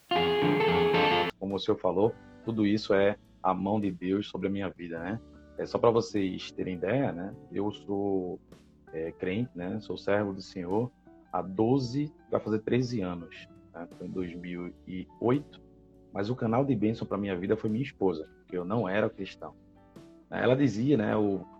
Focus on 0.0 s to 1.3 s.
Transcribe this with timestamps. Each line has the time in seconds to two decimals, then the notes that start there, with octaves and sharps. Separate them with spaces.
0.11 F4
0.15 F2 G#4
0.42 D3 F3
0.60 A4
0.68 F2 G#4
0.94 D3 F3 A4
1.11 F4